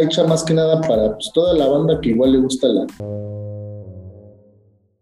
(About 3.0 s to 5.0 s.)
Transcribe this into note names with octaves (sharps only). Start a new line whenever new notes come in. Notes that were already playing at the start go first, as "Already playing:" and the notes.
Already playing: G#2
F#2
G#2